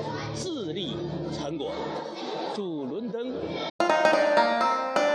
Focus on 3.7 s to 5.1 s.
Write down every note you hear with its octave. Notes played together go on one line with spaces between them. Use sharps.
F4
D#4
D#4
D4
A#3
C4
D4